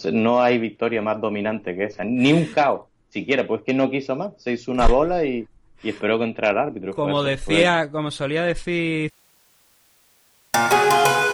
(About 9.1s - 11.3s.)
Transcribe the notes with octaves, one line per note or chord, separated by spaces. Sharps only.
A#2
F#3 G#4
F4
B4